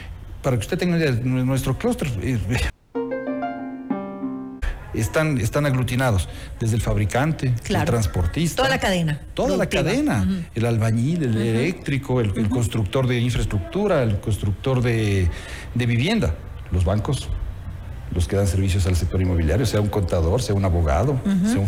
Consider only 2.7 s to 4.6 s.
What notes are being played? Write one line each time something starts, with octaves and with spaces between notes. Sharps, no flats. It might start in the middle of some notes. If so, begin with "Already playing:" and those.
C3 A#4
C5
C3 D5
F5
C4
G3
C3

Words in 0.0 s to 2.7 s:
para que usted tenga idea, nuestro clúster eh,